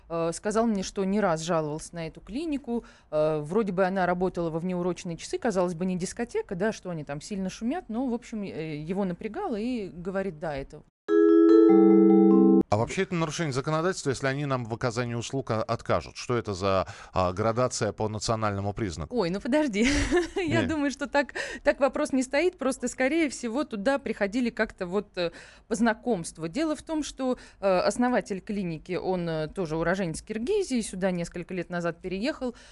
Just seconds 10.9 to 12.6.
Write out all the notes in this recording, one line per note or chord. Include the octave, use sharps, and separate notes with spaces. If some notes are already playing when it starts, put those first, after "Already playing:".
E4 G#4
E4
E4 A4
G3
G3
G3
C4